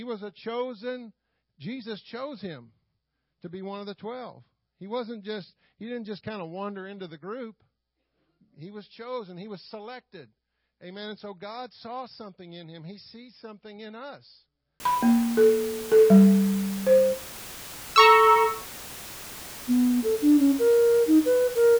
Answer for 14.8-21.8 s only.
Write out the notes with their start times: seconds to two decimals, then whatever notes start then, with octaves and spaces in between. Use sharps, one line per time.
14.85 B5
15.03 A#3
15.37 A4
15.92 A4
16.10 G3
16.87 C5
17.96 A4 A#5 C#6 E6
19.68 B3
20.04 A4
20.22 D4
20.39 C#4
20.59 A#4
21.07 D#4
21.25 B4
21.55 A#4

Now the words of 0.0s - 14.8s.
was a chosen, Jesus chose him to be one of the twelve. He wasn't just, he didn't just kind of wander into the group. He was chosen. He was selected. Amen. And so God saw something in him. He sees something in us.